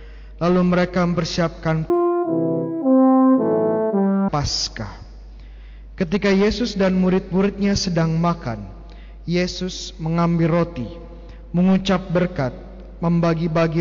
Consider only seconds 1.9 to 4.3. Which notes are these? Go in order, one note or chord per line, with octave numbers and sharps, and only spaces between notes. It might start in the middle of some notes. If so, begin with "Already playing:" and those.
Already playing: F4
D2 C3 E3 E4
C4
B1 A2 E3 A3
G3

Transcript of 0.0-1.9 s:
Lalu mereka mempersiapkan